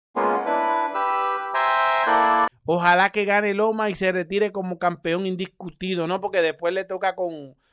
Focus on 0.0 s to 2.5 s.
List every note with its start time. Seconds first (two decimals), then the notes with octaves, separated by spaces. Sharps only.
0.16 G#3 A#3 B3 C#4 F4
0.46 D4 E4 B4
0.95 G4 B4 E6
1.54 C5 E5 G5 G#5 A#5
2.07 A#3 E4 A4 D5 F#6